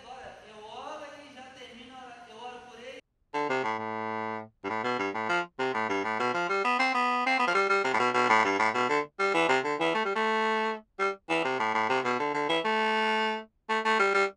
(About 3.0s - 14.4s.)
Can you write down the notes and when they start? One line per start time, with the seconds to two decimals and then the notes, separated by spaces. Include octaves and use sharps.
3.34 D3
3.49 C3
3.64 A2
3.79 A2
4.64 G2
4.69 A2
4.84 B2
4.99 G2
5.14 A2
5.29 F3
5.59 C3
5.74 A2
5.89 G2
6.04 A2
6.19 B2
6.34 F3
6.49 G3
6.65 B3
6.79 C4
6.94 B3
7.26 C4
7.39 B3
7.47 F3
7.54 G3
7.69 G3
7.84 C3
7.93 A2
7.99 B2
8.14 B2
8.29 A2
8.44 G2
8.59 A2
8.74 B2
8.89 D3
9.19 G3
9.34 E3
9.49 C3
9.64 D3
9.80 E3
9.95 A3
10.05 G3
10.15 A3
10.99 G3
11.29 E3
11.45 C3
11.60 A2
11.74 A2
11.89 C3
12.05 B2
12.20 D3
12.34 D3
12.49 E3
12.65 A3
13.69 A3
13.85 A3
14.00 G3
14.14 G3